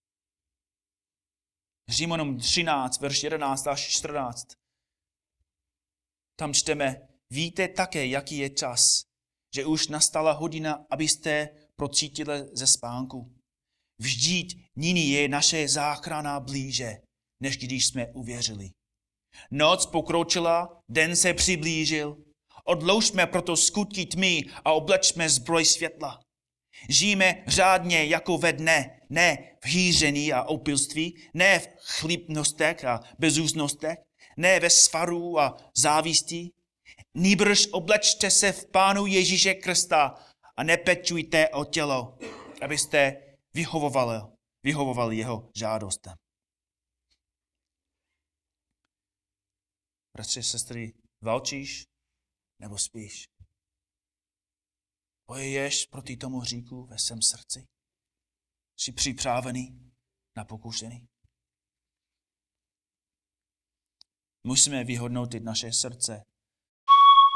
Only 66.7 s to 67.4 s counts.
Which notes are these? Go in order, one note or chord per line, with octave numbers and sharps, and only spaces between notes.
C#6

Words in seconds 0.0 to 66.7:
Římanům 13, verš 11 až 14. Tam čteme, víte také, jaký je čas, že už nastala hodina, abyste procítili ze spánku. Vždyť nyní je naše záchrana blíže, než když jsme uvěřili. Noc pokročila, den se přiblížil. Odloužme proto skutky tmy a oblečme zbroj světla. Žijeme řádně jako ve dne, ne v hýření a opilství, ne v chlipnostech a bezúznostech, ne ve svaru a závistí. Nýbrž oblečte se v Pánu Ježíše Krista a nepečujte o tělo, abyste vyhovovali, vyhovovali jeho žádostem. Bratři, sestry, válčíš nebo spíš? Bojuješ proti tomu hříku ve svém srdci? Jsi připravený na pokušení? Musíme vyhodnotit naše srdce